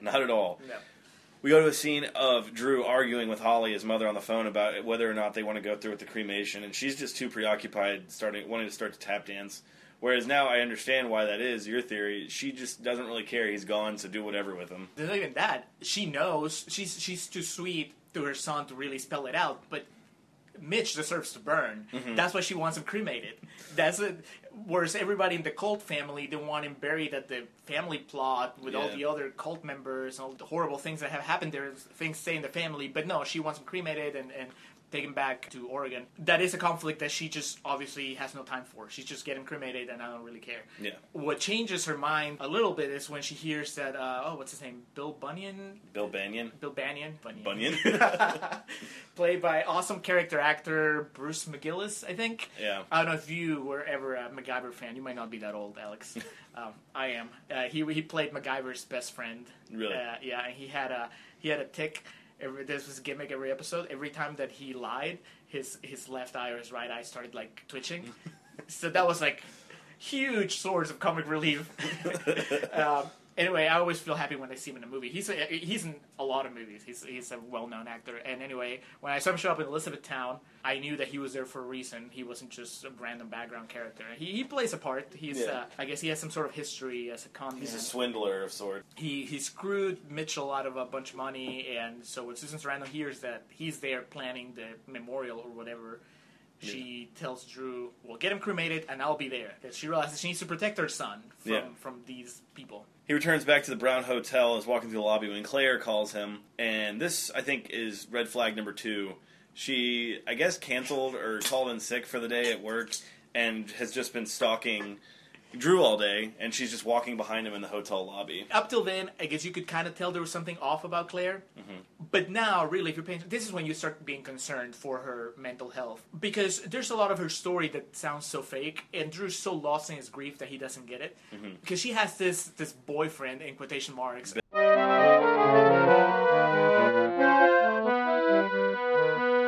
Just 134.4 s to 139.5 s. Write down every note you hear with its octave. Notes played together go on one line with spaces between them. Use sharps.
G3 D#5
C4 E5
E5
D3 D#5
A3 A#4
G#4
C#3
A4
F3 A#4
F#3 B4
A#3
D#3
G#3
A#2
F3
C#4 C5
F4
A3
B3 B4
E4
G3
G3
B3
D#3
B3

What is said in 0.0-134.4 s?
Not at all. No. We go to a scene of Drew arguing with Holly, his mother, on the phone about whether or not they want to go through with the cremation, and she's just too preoccupied, starting wanting to start to tap dance. Whereas now I understand why that is. Your theory, she just doesn't really care. He's gone, so do whatever with him. There's not even that. She knows she's she's too sweet to her son to really spell it out, but Mitch deserves to burn. Mm-hmm. That's why she wants him cremated. That's it. Whereas everybody in the cult family, they want him buried at the family plot with all the other cult members and all the horrible things that have happened there. Things stay in the family, but no, she wants him cremated and, and taken back to Oregon. That is a conflict that she just obviously has no time for. She's just getting cremated, and I don't really care. Yeah. What changes her mind a little bit is when she hears that, uh, oh, what's his name? Bill Bunyan? Bill Banyan, Bill Banyan? Bunyan. Bunyan. Played by awesome character actor Bruce McGillis, I think. Yeah. I don't know if you were ever a MacGyver fan. You might not be that old, Alex. um, I am. Uh, he he played MacGyver's best friend. Really? Uh, yeah, and he had a he had a tick. Every, this was a gimmick every episode. Every time that he lied, his his left eye or his right eye started like twitching. so that was like huge source of comic relief. um, anyway, I always feel happy when I see him in a movie. He's a, he's in a lot of movies. He's he's a well known actor. And anyway, when I saw him show up in Elizabethtown, I knew that he was there for a reason. He wasn't just a random background character. He he plays a part. He's Yeah. uh, I guess he has some sort of history as a con He's man. a swindler of sorts. he he screwed Mitchell out of a bunch of money, and so when Susan Sarandon hears that he's there planning the memorial or whatever, she tells Drew, "Well, get him cremated, and I'll be there." Because she realizes she needs to protect her son from Yeah. from these people. He returns back to the Brown Hotel, is walking through the lobby when Claire calls him, and this I think is red flag number two. She, I guess, canceled or called in sick for the day at work, and has just been stalking Drew all day, and she's just walking behind him in the hotel lobby. Up till then, I guess you could kind of tell there was something off about Claire. Mm-hmm. But now, really, if you're paying, this is when you start being concerned for her mental health because there's a lot of her story that sounds so fake, and Drew's so lost in his grief that he doesn't get it because she has this this boyfriend in quotation marks, Mm-hmm.